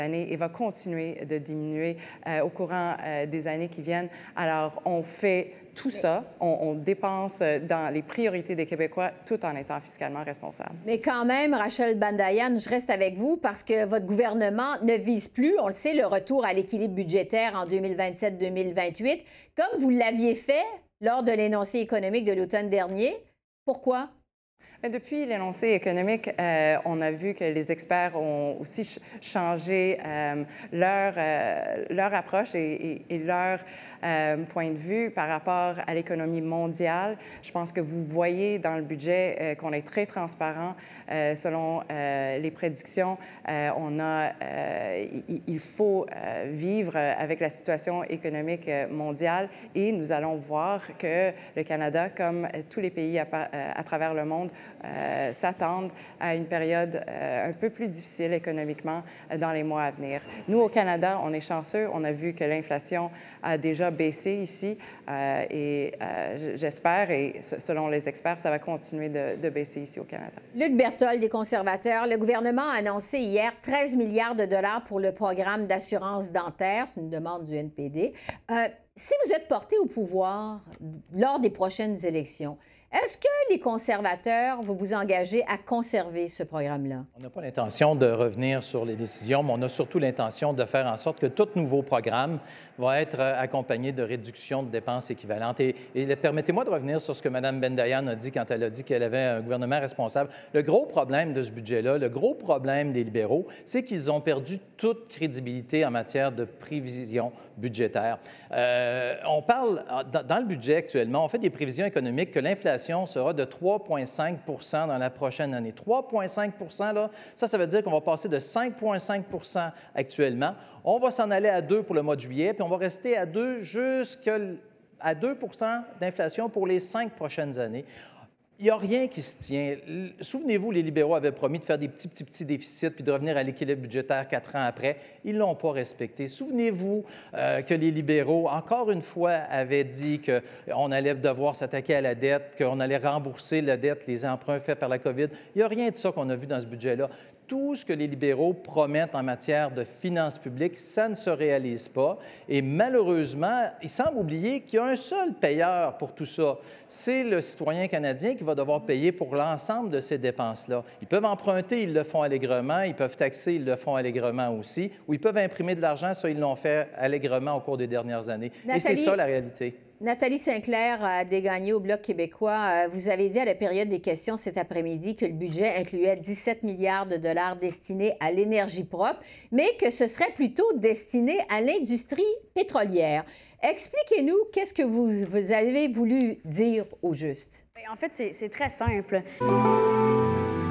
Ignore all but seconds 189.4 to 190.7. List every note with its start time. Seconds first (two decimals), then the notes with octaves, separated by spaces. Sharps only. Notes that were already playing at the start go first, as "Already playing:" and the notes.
Already playing: B2 A3 C4 F#4 B4
189.49 G4
189.65 A4
190.13 F#2 E3 B3 E4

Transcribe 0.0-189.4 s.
année et va continuer de diminuer euh, au courant euh, des années qui viennent. Alors, on fait tout ça, on, dépense dans les priorités des Québécois tout en étant fiscalement responsable. Mais quand même, Rachel Bandayan, je reste avec vous parce que votre gouvernement ne vise plus, on le sait, le retour à l'équilibre budgétaire en 2027-2028, comme vous l'aviez fait lors de l'énoncé économique de l'automne dernier. Pourquoi? Depuis l'énoncé économique, euh, on a vu que les experts ont aussi changé euh, leur, euh, leur approche et, leur point de vue par rapport à l'économie mondiale. Je pense que vous voyez dans le budget qu'on est très transparent selon les prédictions. on a, il faut vivre avec la situation économique mondiale et nous allons voir que le Canada, comme tous les pays à travers le monde, euh, s'attendent à une période euh, un peu plus difficile économiquement euh, dans les mois à venir. Nous, au Canada, on est chanceux. On a vu que l'inflation a déjà baissé ici et j'espère, et selon les experts, ça va continuer de, de, baisser ici au Canada. Luc Berthold, des conservateurs, le gouvernement a annoncé hier 13 milliards de dollars pour le programme d'assurance dentaire. C'est une demande du NPD. si vous êtes porté au pouvoir lors des prochaines élections, est-ce que les conservateurs vont vous engager à conserver ce programme-là? On n'a pas l'intention de revenir sur les décisions, mais on a surtout l'intention de faire en sorte que tout nouveau programme va être accompagné de réductions de dépenses équivalentes. Et, permettez-moi de revenir sur ce que Mme Bendayan a dit quand elle a dit qu'elle avait un gouvernement responsable. Le gros problème de ce budget-là, le gros problème des libéraux, c'est qu'ils ont perdu toute crédibilité en matière de prévision budgétaire. Euh, on parle, dans le budget actuellement, on fait des prévisions économiques que l'inflation sera de 3,5% dans la prochaine année. 3,5 là, ça, ça veut dire qu'on va passer de 5,5% actuellement. On va s'en aller à 2 pour le mois de juillet, puis on va rester à 2 jusqu'à à 2 d'inflation pour les cinq prochaines années il n'y a rien qui se tient. Souvenez-vous, les libéraux avaient promis de faire des petits, petits, petits déficits puis de revenir à l'équilibre budgétaire quatre ans après. Ils ne l'ont pas respecté. Souvenez-vous euh, que les libéraux, encore une fois, avaient dit qu'on allait devoir s'attaquer à la dette, qu'on allait rembourser la dette, les emprunts faits par la COVID. Il n'y a rien de ça qu'on a vu dans ce budget-là tout ce que les libéraux promettent en matière de finances publiques, ça ne se réalise pas. Et malheureusement, il semble oublier qu'il y a un seul payeur pour tout ça. C'est le citoyen canadien qui va devoir payer pour l'ensemble de ces dépenses-là. Ils peuvent emprunter, ils le font allègrement. Ils peuvent taxer, ils le font allègrement aussi. Ou ils peuvent imprimer de l'argent, ça, ils l'ont fait allègrement au cours des dernières années. Et c'est ça la réalité. Nathalie Sinclair a dégagné au Bloc québécois. Euh, vous avez dit à la période des questions cet après-midi que le budget incluait 17 milliards de dollars destinés à l'énergie propre, mais que ce serait plutôt destiné à l'industrie pétrolière. Expliquez-nous qu'est-ce que vous, avez voulu dire au juste. En fait, c'est très simple.